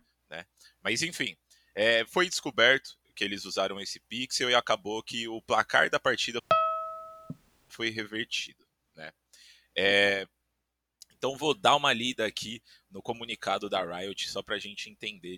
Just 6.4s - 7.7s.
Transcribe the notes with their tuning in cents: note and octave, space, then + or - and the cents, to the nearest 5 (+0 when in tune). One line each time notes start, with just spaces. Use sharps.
E5 -35